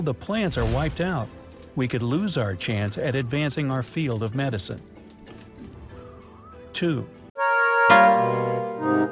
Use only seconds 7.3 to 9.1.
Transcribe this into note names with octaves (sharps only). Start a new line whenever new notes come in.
A#4 C#5
G3 A#3 F4
B2
G#2 C3 D#4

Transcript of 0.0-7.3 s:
the plants are wiped out, we could lose our chance at advancing our field of medicine. 2.